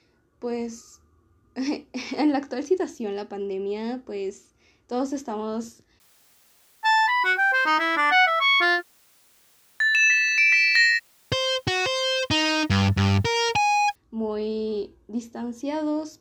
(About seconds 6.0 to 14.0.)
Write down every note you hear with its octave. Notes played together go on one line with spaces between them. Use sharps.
A5
B5
F#4
G5
C5
D#4
E4
D4
F#5
E5
C#6
F4
A6
E7
B6
D7
B6
A#6
C5
F#4
C5
D#4
G2
G2
A#4
G#5